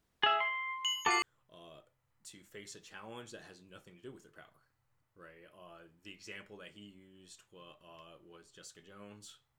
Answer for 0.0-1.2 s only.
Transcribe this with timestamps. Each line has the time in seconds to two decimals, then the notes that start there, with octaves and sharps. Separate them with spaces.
0.23 G#4 E5
0.40 C6
0.85 F#7
1.06 F4 F#4 A4 D6 C7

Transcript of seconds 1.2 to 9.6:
uh, to face a challenge that has nothing to do with their power right? Uh, the example that he used wa- uh, was jessica jones.